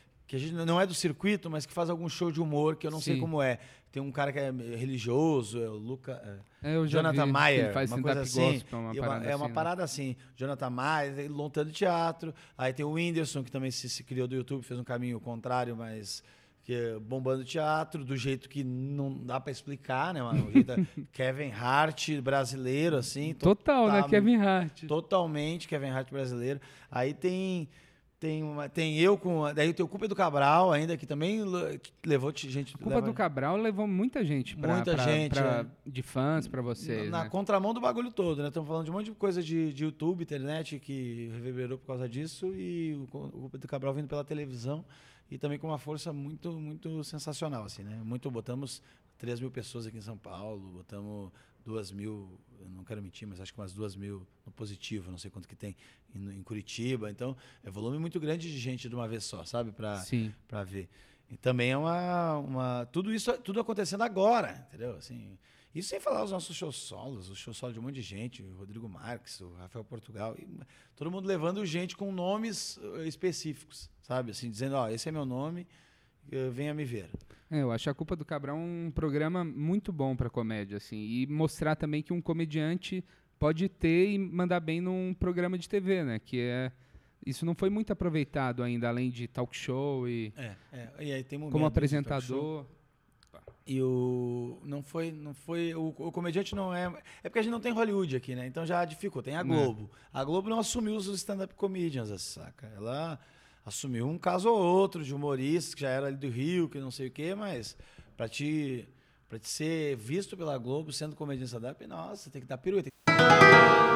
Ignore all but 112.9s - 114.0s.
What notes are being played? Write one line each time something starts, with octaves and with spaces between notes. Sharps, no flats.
E4
B3
G#4
G4
A#3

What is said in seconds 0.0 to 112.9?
que a gente não é do circuito, mas que faz algum show de humor que eu não sei Sim. como é. Tem um cara que é religioso, é o Luca, é, É, eu Jonathan vi Mayer, ele faz uma coisa assim. gospel, uma E uma- parada é uma assim, né? parada assim. Jonathan ele lontando teatro. Aí tem o Whindersson, que também se, se criou do YouTube, fez um caminho contrário, mas que é bombando teatro, do jeito que não dá pra explicar, né? mano? Da- Kevin Hart, brasileiro, assim. Total, né? tota- Kevin Hart. Totalmente Kevin Hart brasileiro. Aí tem tem uma, tem eu com daí tem o Culpa do Cabral ainda que também le- levou gente A culpa leva- do Cabral levou muita gente pra, Muita pra- gente, pra- é. de fãs pra vocês, na né? contramão do bagulho todo, né? Estamos falando de um monte de coisa de, de YouTube, internet que reverberou por causa disso e o, o Culpa do Cabral vindo pela televisão e também com uma força muito muito sensacional, assim, né? Muito botamos 3 mil pessoas aqui em São Paulo, botamos duas mil, eu não quero mentir, mas acho que umas duas mil no positivo, não sei quanto que tem em, em Curitiba. Então, é volume muito grande de gente de uma vez só, sabe? Para ver. E também é uma, uma tudo isso tudo acontecendo agora, entendeu? Assim, Isso sem falar os nossos shows solos, os shows solos de um monte de gente, o Rodrigo Marques, o Rafael Portugal, todo mundo levando gente com nomes eh, específicos, sabe? Assim, dizendo, ó, esse é meu nome, venha me ver. É, eu acho a Culpa do Cabral um programa muito bom pra comédia, assim, e mostrar também que um comediante pode ter e mandar bem num programa de TV, né? Que é isso não foi muito aproveitado ainda, além de talk show e É, é. E aí tem momentos como apresentador. E o. Não foi. Não foi o, o comediante não é. É porque a gente não tem Hollywood aqui, né? Então já dificulta. Tem a Né. Globo. A Globo não assumiu os stand-up comedians, saca? Ela assumiu um caso ou outro de humoristas que já era ali do Rio, que não sei o quê, mas pra te. Pra te ser visto pela Globo sendo comediante stand-up, nossa, tem que dar peruca, tem